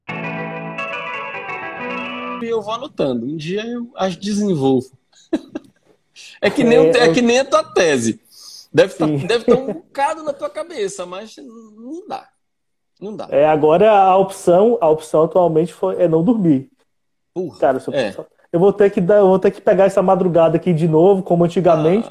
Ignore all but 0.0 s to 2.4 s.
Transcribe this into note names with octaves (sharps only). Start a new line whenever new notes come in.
E3 A3 C#4 F#4 A4
G4 B4
G4 B4
G4 B4
C#5 E5
B4 D5
B4
A4 C#5
G4 B4
F#4 A4
E4 G4
F#3 B3 B4
A4 C#5
E5
B4 D5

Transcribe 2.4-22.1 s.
e eu vou anotando. Um dia eu as desenvolvo. é, que nem, é, é que nem a tua tese. Deve tá, estar tá um bocado na tua cabeça, mas não dá. Não dá. É, agora a opção, a opção atualmente foi, é não dormir. Porra, Cara, eu, é. eu vou ter que dar, vou ter que pegar essa madrugada aqui de novo, como antigamente.